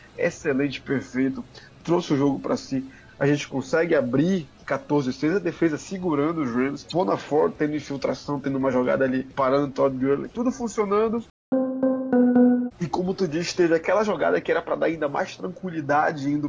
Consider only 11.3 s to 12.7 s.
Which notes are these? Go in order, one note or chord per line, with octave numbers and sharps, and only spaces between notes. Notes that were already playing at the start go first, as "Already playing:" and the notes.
C4 C5
C4 C5
B3 B4
B3 B4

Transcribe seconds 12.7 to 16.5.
E como tu disse, teve aquela jogada que era para dar ainda mais tranquilidade indo